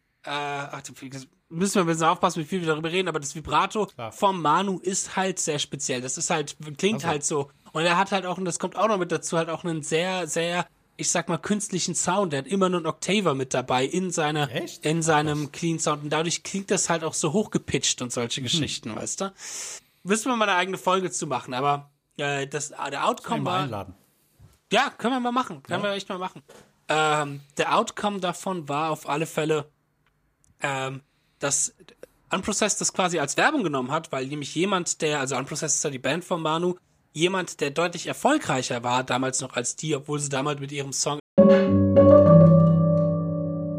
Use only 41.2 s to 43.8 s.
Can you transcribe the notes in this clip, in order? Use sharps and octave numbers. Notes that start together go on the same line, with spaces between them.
G3 C#5
G2
G2 C#5
D5
E3 D5
C#5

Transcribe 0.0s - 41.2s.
Äh, ach, das müssen wir ein bisschen aufpassen, wie viel wir darüber reden, aber das Vibrato Klar. vom Manu ist halt sehr speziell. Das ist halt, klingt Also. halt so. Und er hat halt auch, und das kommt auch noch mit dazu, halt auch einen sehr, sehr, ich sag mal, künstlichen Sound. Der hat immer nur einen Octaver mit dabei in seiner, Echt? in seinem Clean Sound. Und dadurch klingt das halt auch so hochgepitcht und Mhm. solche Geschichten, weißt du? Müssen wir mal eine eigene Folge zu machen, aber äh, das, der Outcome war, einladen. Ja, können wir mal machen. Können Ja. wir echt mal machen. Ähm, der Outcome davon war auf alle Fälle, ähm, dass Unprocessed das quasi als Werbung genommen hat, weil nämlich jemand, der, also Unprocessed ist ja die Band von Manu, jemand, der deutlich erfolgreicher war damals noch als die, obwohl sie damals mit ihrem Song